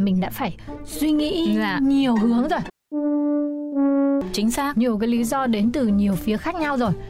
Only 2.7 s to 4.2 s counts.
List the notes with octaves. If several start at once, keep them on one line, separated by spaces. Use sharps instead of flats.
D4
C#4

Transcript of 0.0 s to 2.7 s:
mình đã phải suy nghĩ dạ. nhiều hướng rồi.